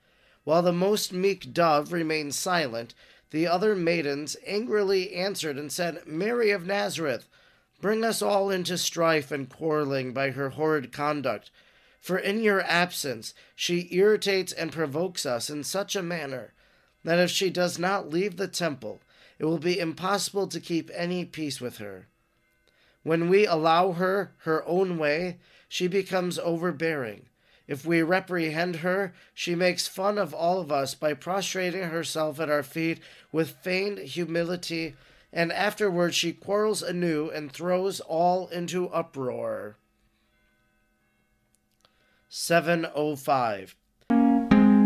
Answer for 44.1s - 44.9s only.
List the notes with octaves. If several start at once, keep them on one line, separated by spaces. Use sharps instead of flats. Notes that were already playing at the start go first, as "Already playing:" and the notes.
Already playing: A#3 C#4
G#3 C4